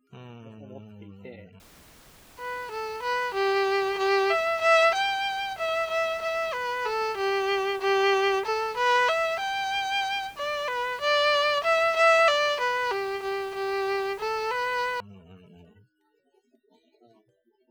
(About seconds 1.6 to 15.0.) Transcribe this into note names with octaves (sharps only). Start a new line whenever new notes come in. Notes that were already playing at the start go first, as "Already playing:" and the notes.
B4
A4
B4
G4
G4
E5
E5
G5
E5
E5
E5
B4
A4
G4
G4
A4
B4
E5
G5
D5
B4
D5
E5
E5
D5
B4
G4
G4
G4
A4
B4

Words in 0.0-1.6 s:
うん。思っていてうん。